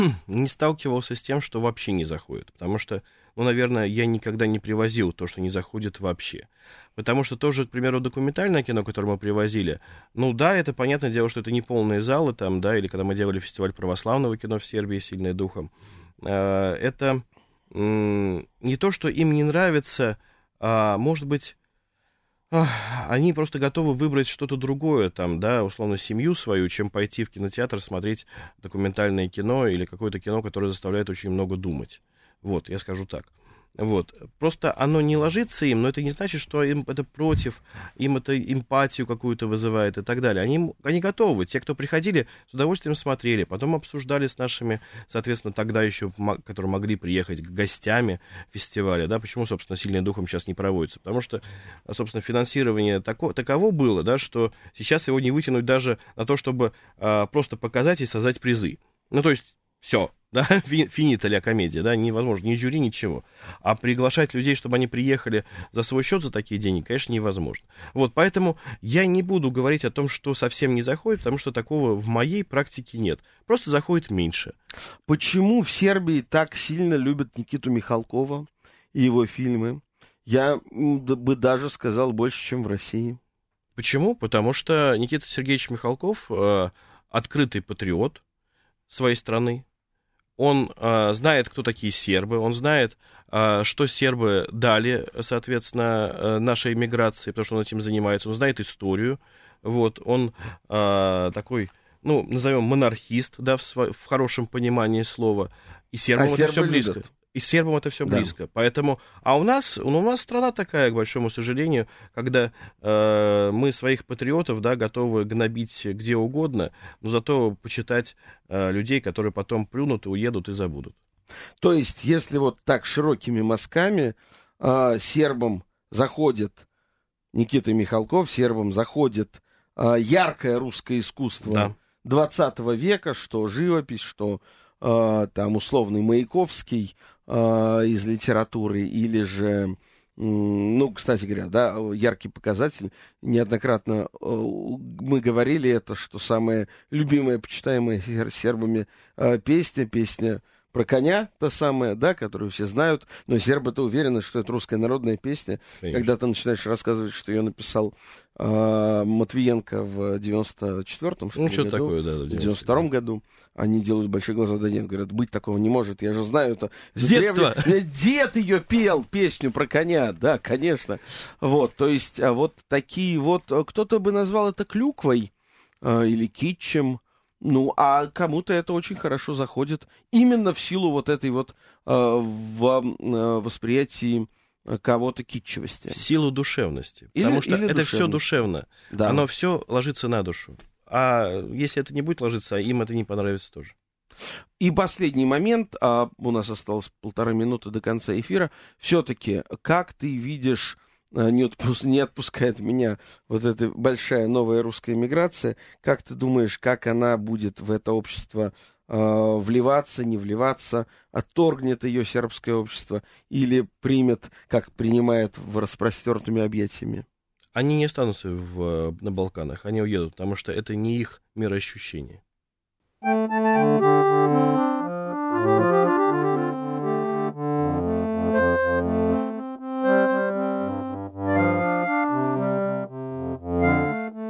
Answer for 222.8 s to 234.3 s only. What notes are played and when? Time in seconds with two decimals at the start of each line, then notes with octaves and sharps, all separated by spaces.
223.04 A3 G5
223.29 A3 A5
223.44 A5
223.55 D3 G5
223.80 D3 G4
224.05 D3
224.30 C4
224.55 D4
224.80 F3
225.06 D4
225.31 A2 F4
225.44 G4
225.56 F3 F4
225.70 G4
225.82 D4 F4
225.97 G4
226.07 D3 F4
226.22 G4
226.32 C4 F4
226.57 D3
226.82 A3 G4
227.08 D3
227.33 D3
227.58 F2
227.83 A3
228.08 F2
228.33 F2 C5
228.58 F2
228.84 A3
229.09 C4
229.33 C4
229.59 C4
229.84 G3 C5
230.09 G3
230.35 C4
230.60 G2
230.84 G2
231.11 G2
231.27 D5
231.35 F3 F5
231.61 D4
231.86 D4
232.10 C3
232.36 G3
232.61 C3
232.87 C3
233.12 F2
233.36 F2
233.62 D3 F5
233.87 A3
234.12 A3